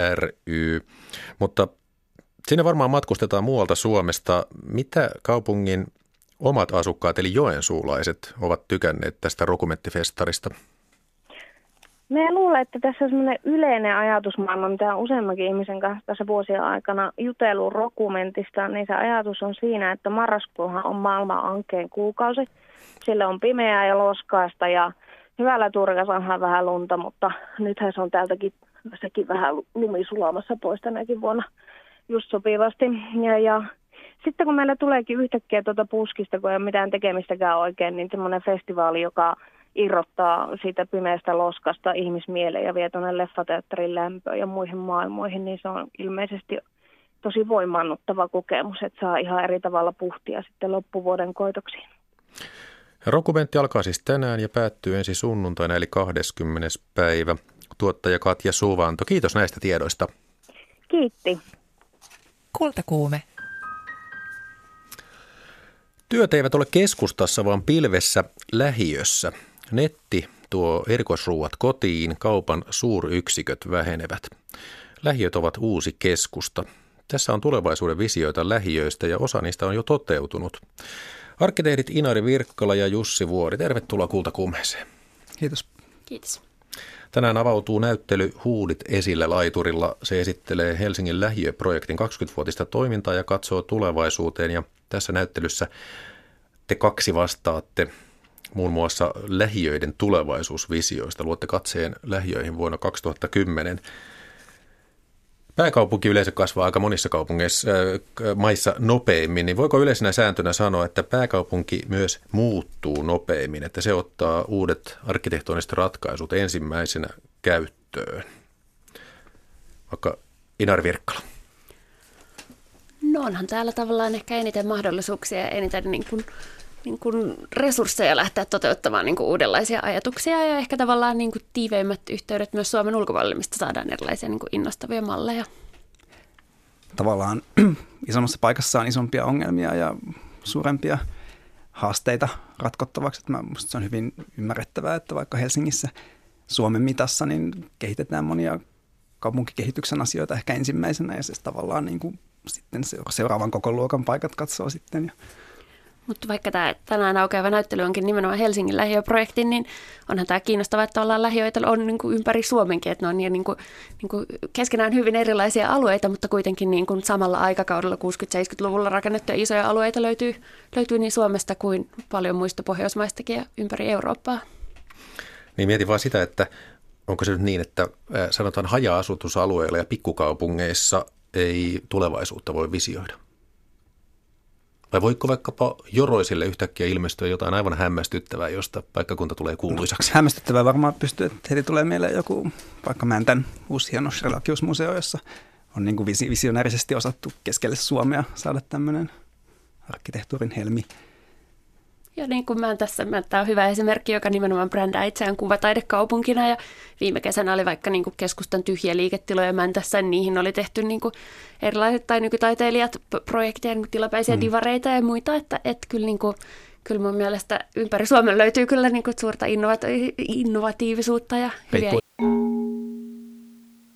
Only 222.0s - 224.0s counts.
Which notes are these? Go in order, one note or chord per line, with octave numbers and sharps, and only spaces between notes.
A#3 G#4 G#5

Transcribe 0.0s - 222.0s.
ry, mutta sinne varmaan matkustetaan muualta Suomesta. Mitä kaupungin omat asukkaat eli joensuulaiset ovat tykänneet tästä Rokumenttifestarista? Me luulen, että tässä on sellainen yleinen ajatusmaailma, mitä on useammankin ihmisen kanssa tässä vuosien aikana jutellut dokumentista, niin se ajatus on siinä, että marraskuuhan on maailman ankeen kuukausi. Sillä on pimeää ja loskaista ja hyvällä turkassa onhan vähän lunta, mutta nythän se on täältäkin sekin vähän lumi sulamassa pois tänäkin vuonna just sopivasti. Ja, ja sitten kun meillä tuleekin yhtäkkiä tuota puskista, kun ei ole mitään tekemistäkään oikein, niin semmoinen festivaali, joka irrottaa siitä pimeästä loskasta ihmismieleen ja vie tuonne leffateatterin lämpöön ja muihin maailmoihin, niin se on ilmeisesti tosi voimannuttava kokemus, että saa ihan eri tavalla puhtia sitten loppuvuoden koitoksiin. Rokumentti alkaa siis tänään ja päättyy ensi sunnuntaina eli 20. päivä. Tuottaja Katja Suvanto, kiitos näistä tiedoista. Kiitti. Kultakuume. Työt eivät ole keskustassa, vaan pilvessä lähiössä. Netti tuo erikoisruuat kotiin, kaupan suuryksiköt vähenevät. Lähiöt ovat uusi keskusta. Tässä on tulevaisuuden visioita lähiöistä ja osa niistä on jo toteutunut. Arkkitehdit Inari Virkkala ja Jussi Vuori, tervetuloa Kultakuumeeseen. Kiitos. Kiitos. Tänään avautuu näyttely Huudit esillä laiturilla. Se esittelee Helsingin lähiöprojektin 20-vuotista toimintaa ja katsoo tulevaisuuteen. Ja tässä näyttelyssä te kaksi vastaatte muun muassa lähiöiden tulevaisuusvisioista. Luotte katseen lähiöihin vuonna 2010. Pääkaupunki yleensä kasvaa aika monissa kaupungeissa, äh, maissa nopeimmin, niin voiko yleisenä sääntönä sanoa, että pääkaupunki myös muuttuu nopeimmin, että se ottaa uudet arkkitehtooniset ratkaisut ensimmäisenä käyttöön? Vaikka Inar Virkkala. No onhan täällä tavallaan ehkä eniten mahdollisuuksia ja eniten niin kuin, niin kuin resursseja lähteä toteuttamaan niin kuin uudenlaisia ajatuksia ja ehkä tavallaan niin kuin tiiveimmät yhteydet myös Suomen ulkopuolelle, mistä saadaan erilaisia niin kuin innostavia malleja. Tavallaan isommassa paikassa on isompia ongelmia ja suurempia haasteita ratkottavaksi. Että mä, musta se on hyvin ymmärrettävää, että vaikka Helsingissä Suomen mitassa niin kehitetään monia kaupunkikehityksen asioita ehkä ensimmäisenä ja se tavallaan niin kuin sitten seuraavan koko luokan paikat katsoo sitten. Ja mutta vaikka tämä tänään aukeava näyttely onkin nimenomaan Helsingin lähiöprojekti, niin onhan tämä kiinnostavaa, että ollaan lähiöitä on niin kuin ympäri Suomenkin, että ne on niin kuin, niin kuin keskenään hyvin erilaisia alueita, mutta kuitenkin niin kuin samalla aikakaudella 60-70-luvulla rakennettuja isoja alueita löytyy, löytyy niin Suomesta kuin paljon muista Pohjoismaistakin ja ympäri Eurooppaa. Niin mietin vaan sitä, että onko se nyt niin, että sanotaan haja-asutusalueilla ja pikkukaupungeissa ei tulevaisuutta voi visioida? Vai voiko vaikkapa joroisille yhtäkkiä ilmestyä jotain aivan hämmästyttävää, josta paikkakunta tulee kuuluisaksi? No, hämmästyttävää varmaan pystyy, että heti tulee mieleen joku, vaikka Mäntän uusi hieno museo jossa on niin kuin visionäärisesti osattu keskelle Suomea saada tämmöinen arkkitehtuurin helmi. Ja niin kuin mä tässä, mä, tämä on hyvä esimerkki, joka nimenomaan brändää itseään kuvataidekaupunkina ja viime kesänä oli vaikka niin kuin keskustan tyhjiä liiketiloja Mäntässä, niin niihin oli tehty niin kuin erilaiset tai nykytaiteilijat projekteja, niin tilapäisiä mm. divareita ja muita, että, että kyllä niin kuin, kyllä mun mielestä ympäri Suomen löytyy kyllä niin kuin suurta innova- innovatiivisuutta ja hyviä Riippuu